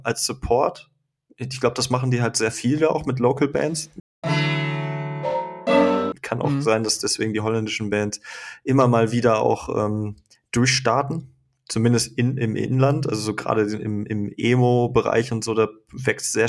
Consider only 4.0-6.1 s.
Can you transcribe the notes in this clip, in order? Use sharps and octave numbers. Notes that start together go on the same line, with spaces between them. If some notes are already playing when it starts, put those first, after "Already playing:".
D3 E3 F#3 A3 E5
C5 D5 A#5
F#2 G3 B3 A#4 C#5 E5 D6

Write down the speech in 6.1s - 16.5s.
Kann auch Mhm. sein, dass deswegen die holländischen Bands immer mal wieder auch ähm, durchstarten. Zumindest in, im Inland, also so gerade im, im Emo-Bereich und so, da wächst sehr